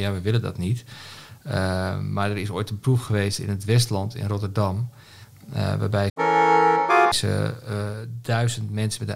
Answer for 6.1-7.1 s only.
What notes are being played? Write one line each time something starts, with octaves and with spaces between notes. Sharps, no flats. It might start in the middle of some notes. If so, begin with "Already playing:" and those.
E3 C#4 A4 A#4
F4 F#4 G#4 F5 G#5 D6